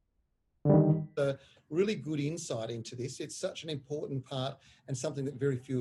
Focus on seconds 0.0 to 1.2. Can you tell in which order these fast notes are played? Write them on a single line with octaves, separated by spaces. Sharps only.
D3 G3 D#3